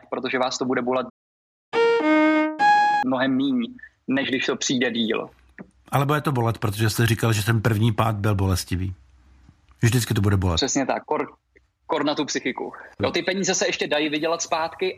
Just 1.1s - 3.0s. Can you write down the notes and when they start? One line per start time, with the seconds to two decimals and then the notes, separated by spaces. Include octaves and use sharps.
1.73 A#4
2.02 D#4
2.59 G#5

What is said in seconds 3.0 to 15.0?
mnohem méně, než když to přijde díl. Ale bude to bolet, protože jste říkal, že ten první pád byl bolestivý. Vždycky to bude bolet. Přesně tak, kor, kor na tu psychiku. No, ty peníze se ještě dají vydělat zpátky,